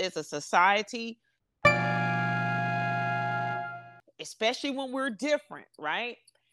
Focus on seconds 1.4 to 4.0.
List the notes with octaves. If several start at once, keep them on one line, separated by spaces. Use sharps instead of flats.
B2 F3 D5 F5 G#5 D7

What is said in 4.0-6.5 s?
especially when we're different, right?